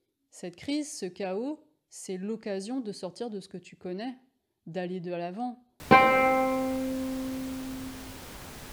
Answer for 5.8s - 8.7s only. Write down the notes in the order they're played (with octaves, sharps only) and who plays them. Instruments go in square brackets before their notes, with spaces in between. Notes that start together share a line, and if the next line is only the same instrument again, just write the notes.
[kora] C4 C5 G5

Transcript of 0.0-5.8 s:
Cette crise, ce chaos, c'est l'occasion de sortir de ce que tu connais, d'aller de l'avant,